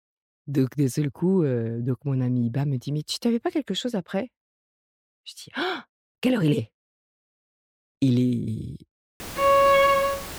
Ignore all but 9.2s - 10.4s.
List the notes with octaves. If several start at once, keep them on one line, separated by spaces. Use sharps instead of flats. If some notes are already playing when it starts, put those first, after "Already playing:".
C#5